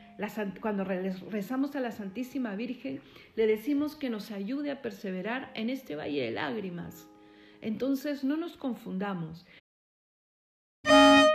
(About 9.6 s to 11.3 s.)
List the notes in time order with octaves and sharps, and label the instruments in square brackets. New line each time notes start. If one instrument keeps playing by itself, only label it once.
[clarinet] C#4 [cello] D#5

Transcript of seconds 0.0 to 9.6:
cuando rezamos a la Santísima Virgen, le decimos que nos ayude a perseverar en este valle de lágrimas. Entonces no nos confundamos.